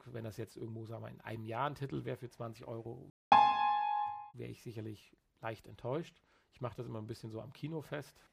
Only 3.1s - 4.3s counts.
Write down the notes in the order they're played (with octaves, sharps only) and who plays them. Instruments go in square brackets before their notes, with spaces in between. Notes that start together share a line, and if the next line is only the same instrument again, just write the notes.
[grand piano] G#5 A5 C6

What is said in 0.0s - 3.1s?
Wenn das jetzt irgendwo, sagen wir, in einem Jahr ein Titel wäre für 20 Euro,